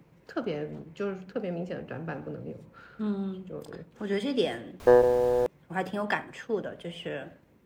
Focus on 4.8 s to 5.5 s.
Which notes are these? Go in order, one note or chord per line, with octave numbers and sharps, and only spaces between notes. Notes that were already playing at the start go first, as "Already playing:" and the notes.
B2
B2